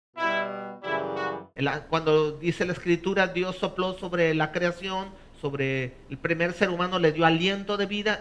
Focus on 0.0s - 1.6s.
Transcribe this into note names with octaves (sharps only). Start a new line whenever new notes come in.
B2 G3 E4
F#2 C#3 E3 G3 E4
F#4